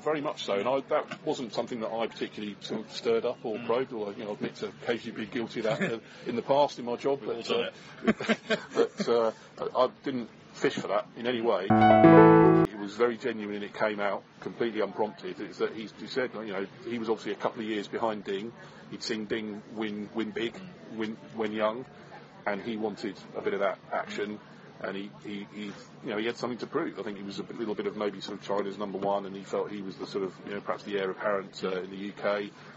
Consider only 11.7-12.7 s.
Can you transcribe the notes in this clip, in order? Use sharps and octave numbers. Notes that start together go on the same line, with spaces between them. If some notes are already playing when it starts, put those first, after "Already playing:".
Already playing: A2 F#5
F#5
E5
E3
B4
A4
F#4